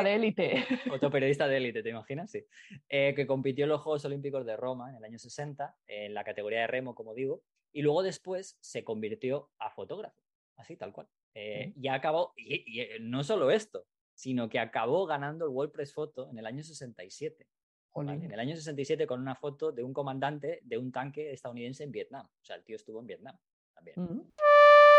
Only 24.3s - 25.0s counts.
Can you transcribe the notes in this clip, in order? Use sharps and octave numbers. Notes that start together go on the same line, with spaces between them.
D5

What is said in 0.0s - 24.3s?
de élite. Otro periodista de élite, ¿te imaginas? Sí. Eh, que compitió en los Juegos Olímpicos de Roma en el año 60, en la categoría de remo, como digo, y luego después se convirtió a fotógrafo, así, tal cual. Eh, y acabó, y, eh, no solo esto, sino que acabó ganando el World Press Photo en el año 67. En el año 67 con una foto de un comandante de un tanque estadounidense en Vietnam. O sea, el tío estuvo en Vietnam también.